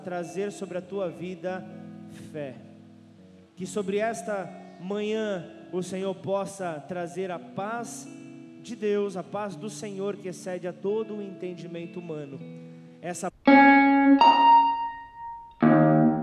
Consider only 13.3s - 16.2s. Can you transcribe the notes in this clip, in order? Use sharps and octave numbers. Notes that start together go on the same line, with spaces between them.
C#4
A#5
D#2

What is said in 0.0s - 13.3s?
trazer sobre a tua vida fé. Que sobre esta manhã o Senhor possa trazer a paz de Deus, a paz do Senhor que excede a todo o entendimento humano. Essa